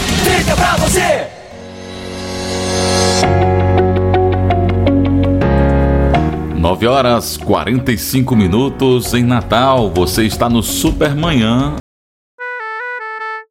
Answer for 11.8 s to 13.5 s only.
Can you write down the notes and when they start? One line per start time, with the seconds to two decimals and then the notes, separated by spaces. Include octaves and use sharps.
12.40 B4
12.60 A4
12.80 B4
13.00 A4
13.20 A4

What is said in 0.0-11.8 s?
fica pra você. Nove horas 45 minutos em Natal. Você está no Supermanhã